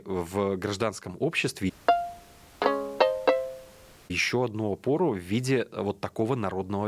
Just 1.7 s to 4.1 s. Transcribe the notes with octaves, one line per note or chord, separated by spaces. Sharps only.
F5
G#3 A#3 C#4
C5 D#5 A5
C5 E5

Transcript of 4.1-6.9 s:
еще одну опору в виде вот такого народного